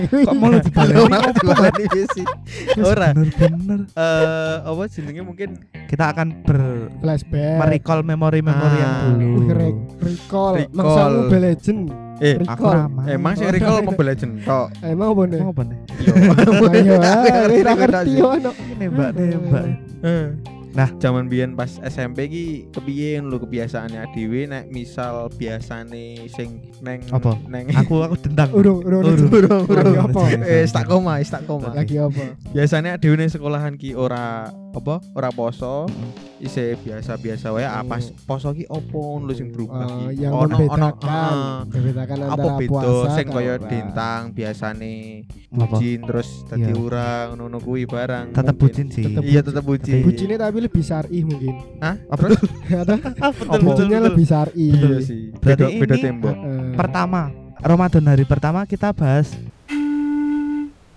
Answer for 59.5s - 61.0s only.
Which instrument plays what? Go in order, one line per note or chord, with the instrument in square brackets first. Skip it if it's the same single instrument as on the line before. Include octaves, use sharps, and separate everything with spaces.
[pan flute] D4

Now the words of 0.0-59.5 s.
Kok mau lu dibaleni? sih. Ora. Bener-bener. Eh, apa jenenge mungkin Kita akan ber flashback. merecall memori-memori yang Ah. dulu. Recall. Recall. Mangsa Mobile Legend. Eh Aku ramah. emang sing Oh, recall. Mobile Legend tok. Emang apa nih? Mau apa nih? Yo. Ayo, ngerti, ora ngerti. ngerti ono. Nembak nembak. Eh. Nah. zaman biyen pas SMP ki kepiye lu kebiasaannya dhewe nek misal biasane sing neng Apa? neng Aku aku dendang. Urung, urung. Urung. urung Lagi urung. apa? Eh, tak koma, is tak koma. Lagi apa? Biasanya dhewe ning sekolahan ki ora apa? Ora poso. Ise biasa-biasa wae ah, pas poso ki opo lu sing berubah Oh, ki. yang Ono- ono- membedakan, membedakan apa antara beda puasa sing kaya dintang biasane Apa? bucin terus dadi Iya. urang ngono kuwi barang. Tetap Mungkin. bucin sih. Tetep Iya tetap bucin. Bucinnya tapi lebih syar'i mungkin. Hah? Apa Terus? Ada Betul, bucinnya lebih syar'i. Iya sih. Beda beda tembok. Eh, Pertama, Ramadan hari pertama kita bahas